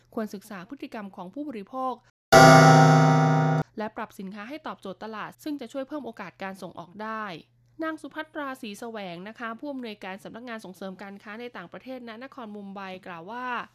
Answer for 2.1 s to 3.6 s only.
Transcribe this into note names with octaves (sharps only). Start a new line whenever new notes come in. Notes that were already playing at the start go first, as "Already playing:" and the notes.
B1 C3 D#3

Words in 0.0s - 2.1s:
ควรศึกษาพฤติกรรมของผู้บริโภค